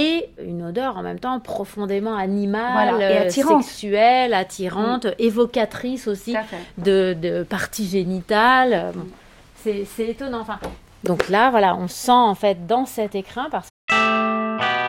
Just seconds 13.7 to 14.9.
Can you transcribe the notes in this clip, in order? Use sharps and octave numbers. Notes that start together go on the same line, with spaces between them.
A3 G4 E5
B2 B3 G4